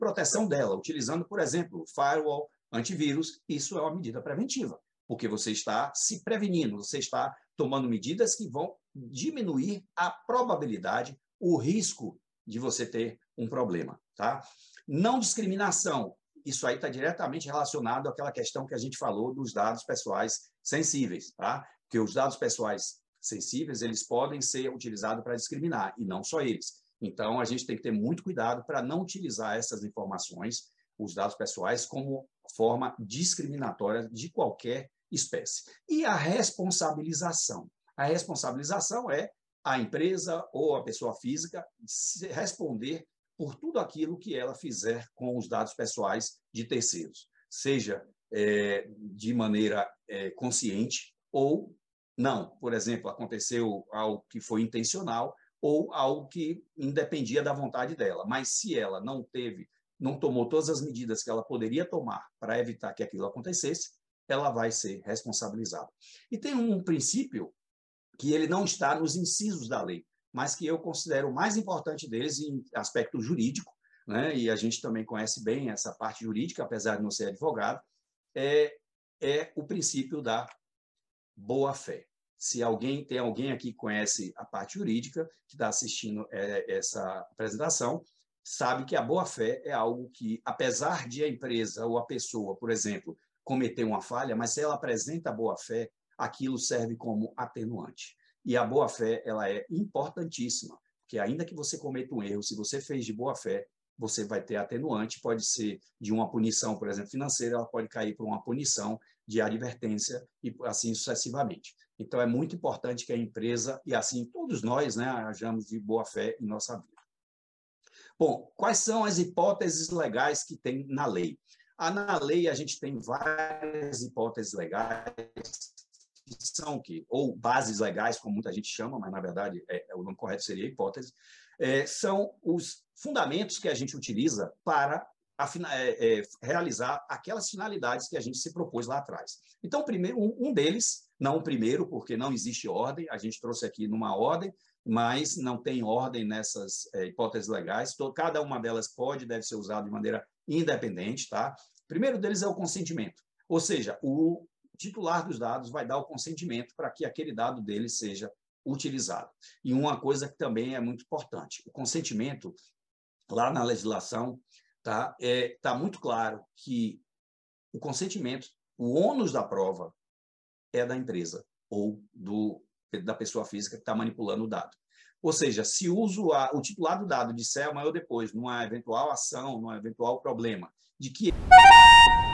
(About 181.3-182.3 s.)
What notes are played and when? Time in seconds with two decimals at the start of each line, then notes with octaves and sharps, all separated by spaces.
181.52 F#5
181.58 A#5
181.64 G5
181.70 A#5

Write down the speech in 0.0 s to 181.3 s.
proteção dela, utilizando, por exemplo, firewall, antivírus, isso é uma medida preventiva porque você está se prevenindo, você está tomando medidas que vão diminuir a probabilidade, o risco de você ter um problema. Tá? Não discriminação, isso aí está diretamente relacionado àquela questão que a gente falou dos dados pessoais sensíveis, tá? Porque os dados pessoais sensíveis, eles podem ser utilizados para discriminar, e não só eles. Então, a gente tem que ter muito cuidado para não utilizar essas informações, os dados pessoais, como forma discriminatória de qualquer espécie. E a responsabilização. A responsabilização é a empresa ou a pessoa física responder por tudo aquilo que ela fizer com os dados pessoais de terceiros, seja é, de maneira é, consciente ou não. Por exemplo, aconteceu algo que foi intencional ou algo que independia da vontade dela. Mas se ela não teve, não tomou todas as medidas que ela poderia tomar para evitar que aquilo acontecesse, ela vai ser responsabilizada. E tem um princípio que ele não está nos incisos da lei, mas que eu considero o mais importante deles em aspecto jurídico, né? e a gente também conhece bem essa parte jurídica, apesar de não ser advogado, é, é o princípio da boa-fé. Se alguém tem alguém aqui que conhece a parte jurídica, que está assistindo é, essa apresentação, sabe que a boa-fé é algo que, apesar de a empresa ou a pessoa, por exemplo, cometer uma falha, mas se ela apresenta boa-fé, aquilo serve como atenuante. E a boa-fé ela é importantíssima, porque ainda que você cometa um erro, se você fez de boa-fé, você vai ter atenuante, pode ser de uma punição, por exemplo, financeira, ela pode cair para uma punição de advertência e assim sucessivamente. Então, é muito importante que a empresa, e assim todos nós, né, hajamos de boa fé em nossa vida. Bom, quais são as hipóteses legais que tem na lei? Ah, na lei, a gente tem várias hipóteses legais, que são que, ou bases legais, como muita gente chama, mas na verdade é, é o nome correto seria hipótese, é, são os fundamentos que a gente utiliza para a, é, é, realizar aquelas finalidades que a gente se propôs lá atrás. Então, primeiro, um, um deles, não o primeiro, porque não existe ordem, a gente trouxe aqui numa ordem, mas não tem ordem nessas é, hipóteses legais. Cada uma delas pode e deve ser usada de maneira independente. Tá? Primeiro deles é o consentimento, ou seja, o titular dos dados vai dar o consentimento para que aquele dado dele seja utilizado. E uma coisa que também é muito importante, o consentimento, lá na legislação, está é, tá muito claro que o consentimento, o ônus da prova é da empresa ou do, da pessoa física que está manipulando o dado. Ou seja, se o, usuário, o titular do dado disser amanhã ou depois, numa eventual ação, num eventual problema, de que